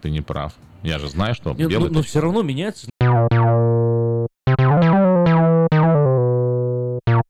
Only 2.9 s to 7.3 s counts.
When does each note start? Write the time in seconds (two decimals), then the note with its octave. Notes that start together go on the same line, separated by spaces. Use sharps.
3.01 B2
3.16 A#2
3.31 A#2
4.47 C3
4.59 C3
4.71 D3
4.77 F3
4.82 E3
4.93 G3
5.04 F#3
5.15 F3
5.26 E3
5.72 D#3
5.83 E3
5.95 D3
6.05 C3
6.17 B2
7.07 A#2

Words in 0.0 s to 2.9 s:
ты не прав. Я же знаю, что Не, белый ну, это все равно меняется